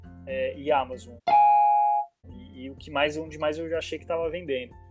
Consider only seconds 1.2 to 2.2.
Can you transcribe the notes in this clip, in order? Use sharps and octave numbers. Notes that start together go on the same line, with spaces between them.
F5 G#5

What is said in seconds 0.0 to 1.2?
é, e Amazon.